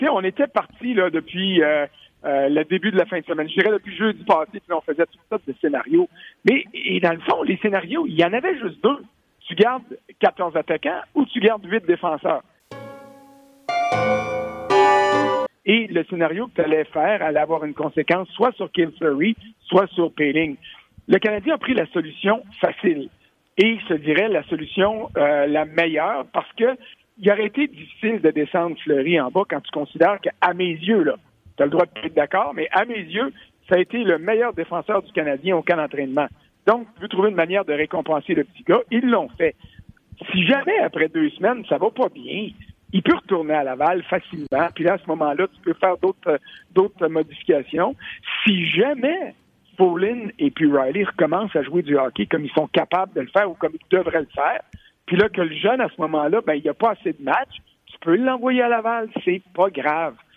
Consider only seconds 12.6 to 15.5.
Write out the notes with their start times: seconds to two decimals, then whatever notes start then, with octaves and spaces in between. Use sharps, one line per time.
12.71 C#4
13.69 F5 D6
13.92 E2 A2 C5 F#5
14.70 G4 D5 F#5 G#5 B5
15.12 D4 C5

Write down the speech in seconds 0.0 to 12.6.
On était parti là, depuis euh, euh, le début de la fin de semaine. Je dirais depuis jeudi passé, puis on faisait toutes sortes de scénarios. Mais et dans le fond, les scénarios, il y en avait juste deux. Tu gardes 14 attaquants ou tu gardes huit défenseurs.